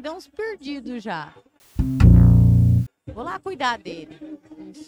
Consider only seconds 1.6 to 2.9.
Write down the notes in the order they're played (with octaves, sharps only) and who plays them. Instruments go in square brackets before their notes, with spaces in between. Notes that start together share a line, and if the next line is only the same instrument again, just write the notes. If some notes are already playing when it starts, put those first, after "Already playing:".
[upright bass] C3
A#1 F2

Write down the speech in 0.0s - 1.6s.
deu uns perdidos já.